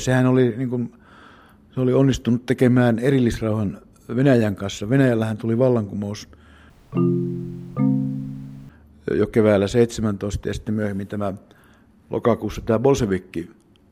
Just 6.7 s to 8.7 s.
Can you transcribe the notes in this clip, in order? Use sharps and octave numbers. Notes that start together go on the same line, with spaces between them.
C3 F3 C4 F4
C#3 G#3 C4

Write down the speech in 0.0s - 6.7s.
Sehän oli, niin kuin, se oli onnistunut tekemään erillisrauhan Venäjän kanssa. Venäjällähän tuli vallankumous